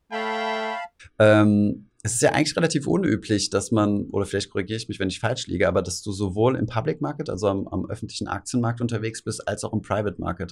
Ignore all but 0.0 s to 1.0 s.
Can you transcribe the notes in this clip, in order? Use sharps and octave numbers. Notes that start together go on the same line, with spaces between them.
A3 C#5 E5 F5 G5 A5 B5